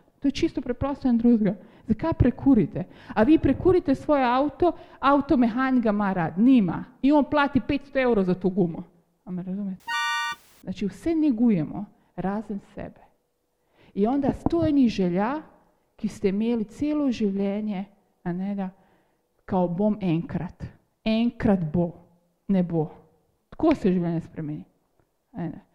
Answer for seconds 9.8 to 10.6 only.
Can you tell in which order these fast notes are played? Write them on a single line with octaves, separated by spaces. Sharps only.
A#5 F#6 D6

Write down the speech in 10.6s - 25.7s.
Znači vse negujemo, razen sebe. In onda stojni želja, ki ste imeli celo življenje, a ne da, kao bom enkrat enkrat bo, ne bo. Tako se življenje spremeni. Ene.